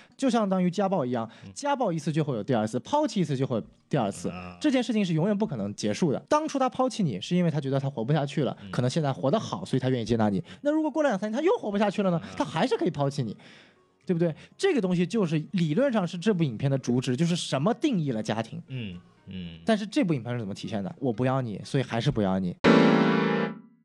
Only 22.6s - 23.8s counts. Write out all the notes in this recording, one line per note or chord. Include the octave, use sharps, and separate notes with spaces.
E3 G3 A3 A#3 C4 C#4